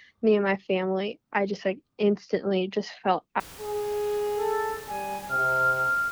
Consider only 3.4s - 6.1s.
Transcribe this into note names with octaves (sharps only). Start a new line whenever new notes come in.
G#4
A4
G3 G#5
C3 F6